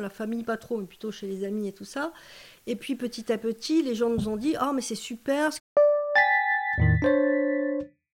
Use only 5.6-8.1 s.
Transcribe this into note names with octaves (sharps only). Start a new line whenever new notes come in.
D5
G5 G#5 A6 B6
E2 A2 D#3
D4 C5 C#5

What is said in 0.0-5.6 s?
la famille pas trop, mais plutôt chez les amis et tout ça. Et puis petit à petit, les gens nous ont dit Ah, mais c'est super ce